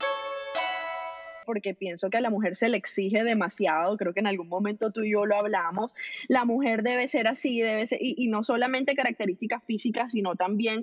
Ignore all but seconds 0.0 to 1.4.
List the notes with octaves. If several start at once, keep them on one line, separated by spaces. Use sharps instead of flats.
A4 C#5
E5 F#5 G5 B5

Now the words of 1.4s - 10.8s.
porque pienso que a la mujer se le exige demasiado, creo que en algún momento tú y yo lo hablamos, la mujer debe ser así, debe ser, y, y no solamente características físicas, sino también